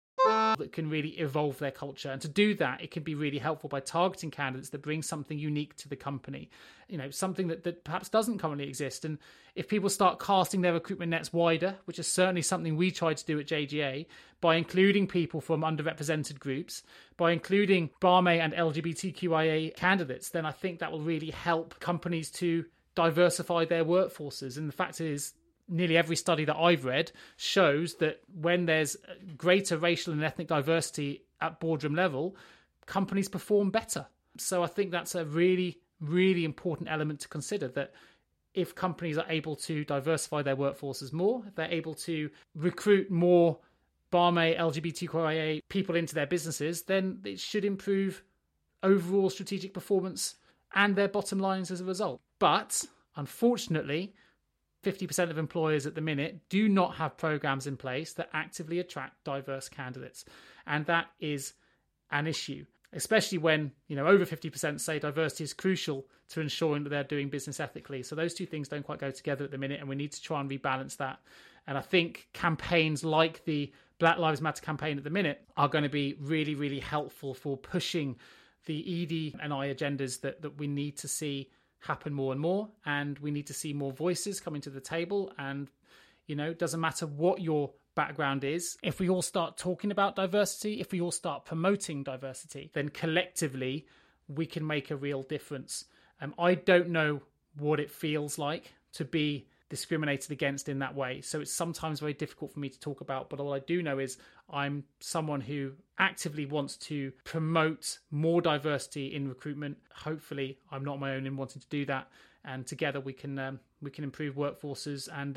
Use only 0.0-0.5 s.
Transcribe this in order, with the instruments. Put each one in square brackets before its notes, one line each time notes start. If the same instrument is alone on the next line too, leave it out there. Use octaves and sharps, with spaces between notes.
[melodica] C5
[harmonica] A3 [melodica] A4